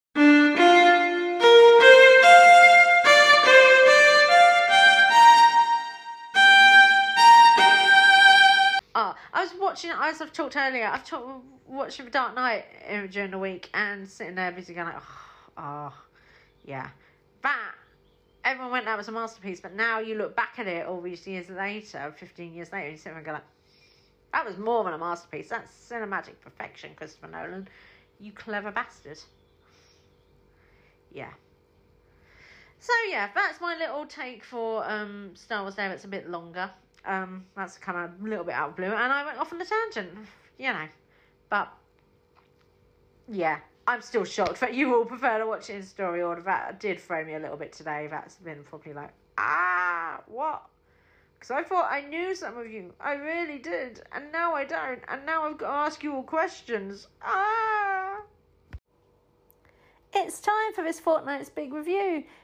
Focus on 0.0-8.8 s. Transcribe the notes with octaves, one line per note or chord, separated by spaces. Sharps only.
D4
F4
A#4
C5
F5
D5
C5
D5
F5
G5
A#5
G5
A#5
G5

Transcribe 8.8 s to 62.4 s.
uh, I was watching, as I've talked earlier, I've talked watching The Dark Knight uh, during the week and sitting there busy going like, oh, oh yeah, that everyone went that was a masterpiece, but now you look back at it all these years later, 15 years later, and you sit there and go like, that was more than a masterpiece. That's cinematic perfection, Christopher Nolan. You clever bastard. Yeah. So yeah, that's my little take for um, Star Wars Day. It's a bit longer. Um, that's of a little bit out of blue, and I went off on a tangent, you know. But yeah, I'm still shocked that you all prefer to watch it in story order. That did throw me a little bit today. That's been probably like, ah, what? Because I thought I knew some of you. I really did. And now I don't. And now I've got to ask you all questions. Ah! It's time for this fortnight's big review.